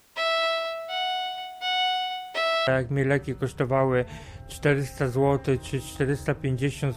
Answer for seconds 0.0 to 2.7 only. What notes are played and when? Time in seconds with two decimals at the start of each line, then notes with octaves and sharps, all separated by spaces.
0.16 E5
0.89 F#5
1.62 F#5
2.34 E5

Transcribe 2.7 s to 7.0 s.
jak mi leki kosztowały 400 zł czy 450